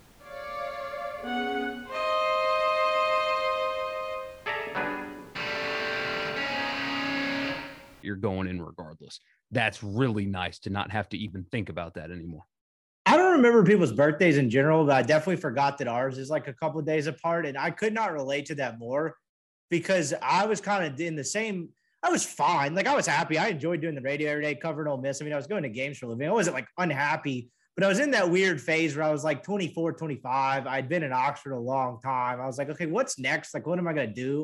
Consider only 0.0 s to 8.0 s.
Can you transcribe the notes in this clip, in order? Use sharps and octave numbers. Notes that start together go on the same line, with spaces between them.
C#5 D5 F5
B3 C#4 G#4 F#5
C5 D#5
G#4 A4 D5 E5 A#5
F#3 G3 B3 D4 G#4
G3 A3
C#4 D#4